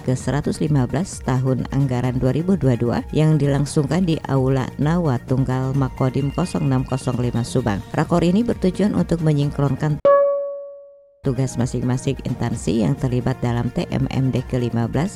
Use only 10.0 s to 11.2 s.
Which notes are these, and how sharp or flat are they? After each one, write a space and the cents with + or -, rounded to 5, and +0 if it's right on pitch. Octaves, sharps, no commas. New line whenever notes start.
C#5 +30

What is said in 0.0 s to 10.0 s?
ke-115 tahun anggaran 2022 yang dilangsungkan di Aula Nawa Tunggal Makodim 0605 Subang. Rakor ini bertujuan untuk menyingkronkan